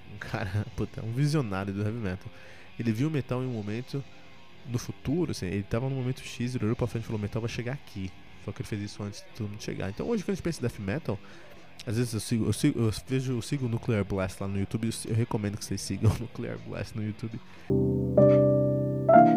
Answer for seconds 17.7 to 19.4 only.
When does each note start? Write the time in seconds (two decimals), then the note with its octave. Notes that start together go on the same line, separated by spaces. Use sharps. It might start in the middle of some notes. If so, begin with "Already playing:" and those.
Already playing: E2 C3 G3 D4
18.17 C3 G3 D4 D5
19.09 E5
19.13 E3 A#3 D4 F5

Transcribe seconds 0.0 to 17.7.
um cara, puta, um visionário do heavy metal. Ele viu o metal em um momento no futuro, assim, ele tava no momento X, ele olhou pra frente e falou: metal vai chegar aqui. Só que ele fez isso antes de todo mundo chegar. Então hoje, quando a gente pensa em death metal, às vezes eu sigo, eu sigo, eu vejo, eu sigo o Nuclear Blast lá no YouTube. Eu, recomendo que vocês sigam o Nuclear Blast no YouTube.